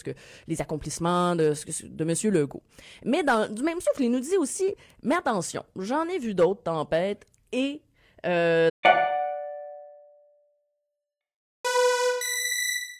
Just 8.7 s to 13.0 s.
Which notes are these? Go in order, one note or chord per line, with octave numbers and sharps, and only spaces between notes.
D5 F#5
B4
B6